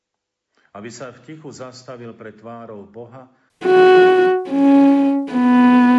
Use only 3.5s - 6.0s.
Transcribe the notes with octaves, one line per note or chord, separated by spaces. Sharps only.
F#4
C#4
B3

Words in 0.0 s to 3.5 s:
Aby sa v tichu zastavil pred tvárou Boha